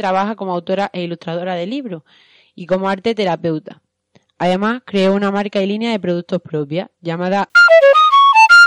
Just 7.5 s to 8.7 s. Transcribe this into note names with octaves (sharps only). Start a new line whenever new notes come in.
F6
E5
C#5
D#6
C#6
A5
F6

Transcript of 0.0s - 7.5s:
trabaja como autora e ilustradora de libros y como arte terapeuta. Además, creó una marca y línea de productos propia llamada